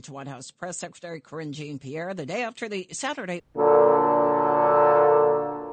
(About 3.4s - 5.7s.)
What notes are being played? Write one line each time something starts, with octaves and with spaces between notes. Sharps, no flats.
A#2 D3 F#3 A#3 A4